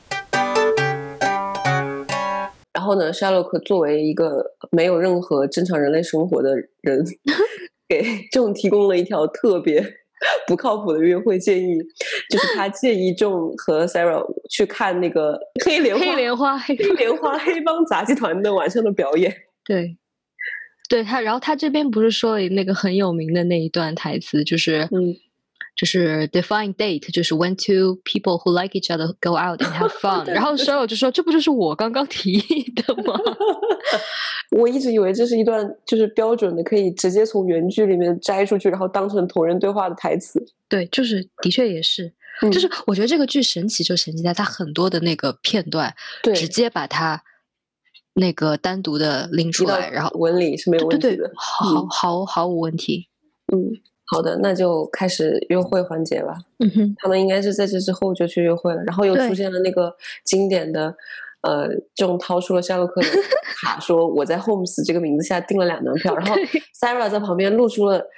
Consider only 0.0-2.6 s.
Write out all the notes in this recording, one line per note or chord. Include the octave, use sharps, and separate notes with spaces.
G4 G5
G3 B3 D4 G4 G5
A4 A5
C#3 G4 G5
G3 C#4 G4 G5
G5
C#3 F#4 F#5
G3 C#4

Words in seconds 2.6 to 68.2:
然后呢，Sherlock 作为一个没有任何正常人类生活的人，给 仲提供了一条特别。不靠谱的约会建议，就是他 建议众和 Sarah 去看那个黑莲花黑莲花黑莲花黑帮杂技团的晚上的表演。对，对他，然后他这边不是说了那个很有名的那一段台词，就是嗯。就是 define date，就是 when two people who like each other go out and have fun。然后所有就说这不就是我刚刚提议的吗？我一直以为这是一段就是标准的，可以直接从原剧里面摘出去，然后当成同人对话的台词。对，就是的确也是，就是我觉得这个剧神奇就神奇在它很多的那个片段，对，直接把它那个单独的拎出来，然后纹理是没有问题的，毫毫毫无问题。嗯。好的，那就开始约会环节吧。嗯哼，他们应该是在这之后就去约会了，然后又出现了那个经典的，呃，正掏出了夏洛克的 卡， 说我在 Holmes 这个名字下订了两张票，然后 Sarah 在旁边露出了